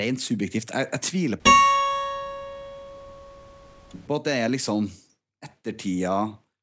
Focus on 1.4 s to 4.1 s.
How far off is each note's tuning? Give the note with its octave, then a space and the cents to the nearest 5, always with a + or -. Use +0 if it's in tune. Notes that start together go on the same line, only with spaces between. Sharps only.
C#5 +0 A#5 +0